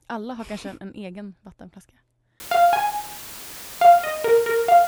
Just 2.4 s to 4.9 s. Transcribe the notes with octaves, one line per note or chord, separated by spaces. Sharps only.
F5
G#5
F5
D#5
A#4
A#4
F5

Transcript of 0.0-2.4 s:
Alla har kanske en, en egen vattenflaska.